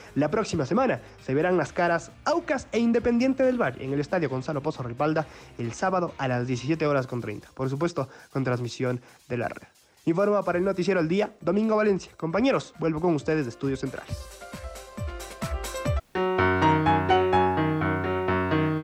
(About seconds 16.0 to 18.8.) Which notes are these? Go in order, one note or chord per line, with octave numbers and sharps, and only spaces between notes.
F#3
F#2
D#3 A#5
F#2 G#5
F#3 F#5
F#2 G#5
D#3
F#2
F#3
F#2
D#3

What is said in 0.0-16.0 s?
La próxima semana se verán las caras Aucas e Independiente del Valle en el Estadio Gonzalo Pozo Ripalda el sábado a las 17 horas con 30. Por supuesto, con transmisión de la red. Informa para el Noticiero al Día, Domingo Valencia. Compañeros, vuelvo con ustedes de Estudios Centrales.